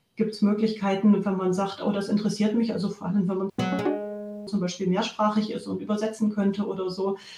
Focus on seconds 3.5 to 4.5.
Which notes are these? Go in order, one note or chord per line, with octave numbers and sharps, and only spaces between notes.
F#3 G#3 B3
A3 C#4
G#3
D4 F#4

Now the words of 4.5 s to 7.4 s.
zum Beispiel mehrsprachig ist und übersetzen könnte oder so.